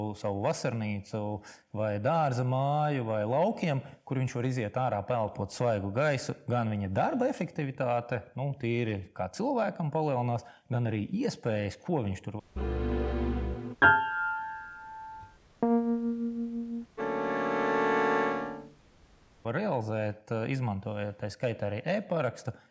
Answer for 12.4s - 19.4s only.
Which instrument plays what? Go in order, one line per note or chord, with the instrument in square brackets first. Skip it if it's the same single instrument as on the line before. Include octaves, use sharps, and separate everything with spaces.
[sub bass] C2 [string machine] A#2 B3 [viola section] D3 G3 F4
[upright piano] A5 F6 G6 G#6
[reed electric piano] A#3
[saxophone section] D3 F#3 A3 A#3 C#4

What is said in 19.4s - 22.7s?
var realizēt, izmantojot tā skaitā arī e-parakstu,